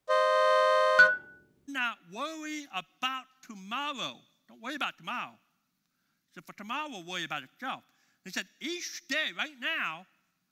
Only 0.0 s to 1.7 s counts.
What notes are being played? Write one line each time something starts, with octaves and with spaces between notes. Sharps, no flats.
C5 D#5
F#6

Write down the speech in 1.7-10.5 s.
not worry about tomorrow don't worry about tomorrow. So for tomorrow will worry about itself. He said, each day, right now,